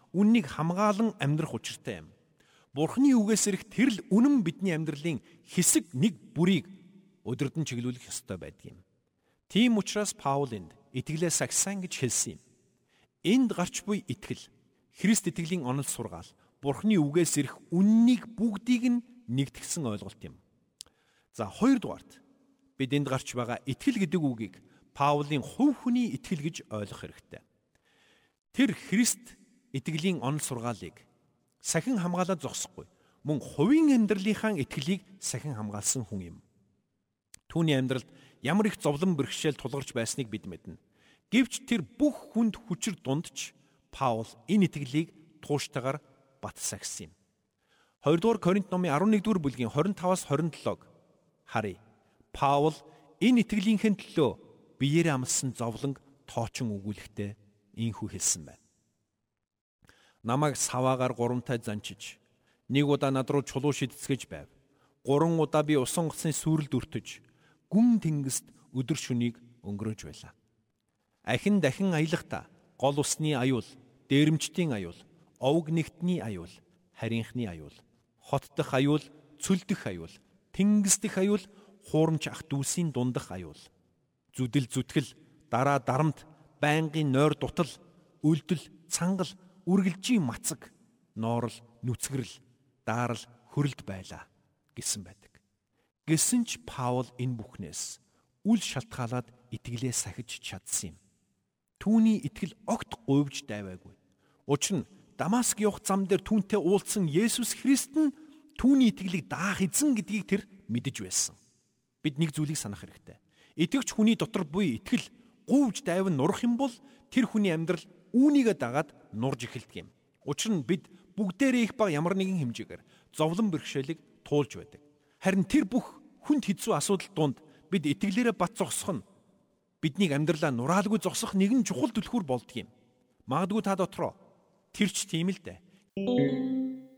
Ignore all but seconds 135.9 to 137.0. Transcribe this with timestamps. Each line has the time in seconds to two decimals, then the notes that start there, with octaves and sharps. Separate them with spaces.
135.97 G3
136.07 B3
136.18 C#3
136.28 C4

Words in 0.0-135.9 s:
үннийг хамгаалan амьдрах учиртай юм. Бурхны үгээс ирэх тэрл үнэн бидний амьдралын хэсэг нэг бүрийг өдөрдөн чиглүүлэх ёстой байдаг юм. Тийм учраас Паул энд итгэлээ сагсан гэж хэлсэн юм. Энд гарч буй итгэл Христ итгэлийн онол сургаал Бурхны үгээс ирэх үннийг бүгдийг нь нэгтгсэн ойлголт юм. За хоёрдугаарт бид энд гарч байгаа итгэл гэдэг үгийг Паулийн хувь хүний итгэл гэж ойлгох хэрэгтэй. Тэр Христ итгэлийн онол сургаалыг сахин хамгаалаад зогсохгүй мөн хувийн амьдралынхаа итгэлийг сахин хамгаалсан хүн юм. Түүний амьдралд ямар их зовлон бэрхшээл тулгарч байсныг бид мэднэ. Гэвч тэр бүх хүнд хүчээр дундч Паул энэ итгэлийг тууштайгаар бат сагсан юм. 2 дугаар Коринт номын 11 дугаар бүлгийн 25-аас 27-г харъя. Паул энэ итгэлийнхээ төлөө биеэрээ амссан зовлонг тоочин өгүүлэхдээ ийхүү хэлсэн байна. Намайг саваагаар гурамтай занчиж нэг удаа над руу чулуу шидцгэж байв. Гурван удаа би усан гоцны сүрэлд өртөж гүн тэнгист өдөр шөнийг өнгөрөөж байлаа. Ахин дахин аялахдаа гол усны аюул, дээрэмчдийн аюул, овг нэгтний аюул, харийнхны аюул, хот дах аюул, цүл дэх аюул, тэнгис дэх аюул, хуурамч ах дүүсийн дундах аюул. Зүдэл зүтгэл, дараа дарамт, байнгын нойр дутал, үлдэл, цангал, үргэлжийн мацаг, ноорл, нүцгэрэл, даарал, хөрөлд байлаа гэсэн байдаг. Гэсэн ч Паул энэ бүхнээс үл шалтгаалаад итгэлээ сахиж чадсан юм. Түүний итгэл огт говьж дайваагүй. Учир нь Дамаск явах зам дээр түүнтэй уулзсан Есүс Христ нь түүний итгэлийг даах эзэн гэдгийг тэр мэдэж байсан. Бид нэг зүйлийг санах хэрэгтэй. Итгэвч хүний дотор буй итгэл говьж дайван нурах юм бол тэр хүний амьдрал үүнийгээ дагаад нурж эхэлдэг юм. Учир нь бид бүгдээрээ их баг ямар нэгэн хэмжээгээр зовлон бэрхшээлийг туулж байдаг. Харин тэр бүх хүнд хэцүү асуудал донд бид итгэлээрээ бат зогсох нь биднийг амьдралаа нураалгүй зогсох нэгэн чухал түлхүүр болдгийм. Магадгүй та дотроо тэрч тийм л дээ.